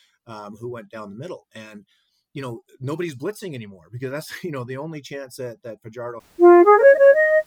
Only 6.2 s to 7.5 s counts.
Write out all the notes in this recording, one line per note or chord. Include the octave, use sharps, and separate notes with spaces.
F4
G#4
A#4
C#5
D#5
C#5
D#5